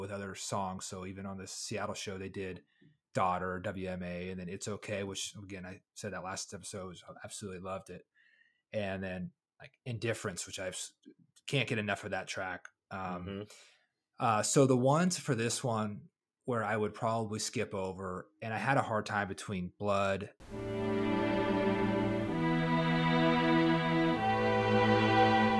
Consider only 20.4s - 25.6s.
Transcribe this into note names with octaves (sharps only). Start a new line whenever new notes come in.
A2 G3 D4
E3 B3 E4
A2 A3 G4 B4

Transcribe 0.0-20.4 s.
with other songs. So even on the Seattle show, they did daughter WMA, and then it's okay, which again I said that last episode, I absolutely loved it. And then like indifference, which I can't get enough of that track. Um, mm-hmm. uh, so the ones for this one where I would probably skip over, and I had a hard time between blood